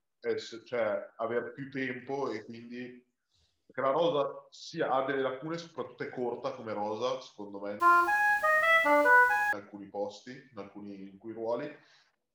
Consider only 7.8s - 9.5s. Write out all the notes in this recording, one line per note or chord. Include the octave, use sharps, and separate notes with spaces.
F4
G#5
D#5
E5
D4
B4
G#5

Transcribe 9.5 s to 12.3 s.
alcuni posti, in alcuni in cui ruoli,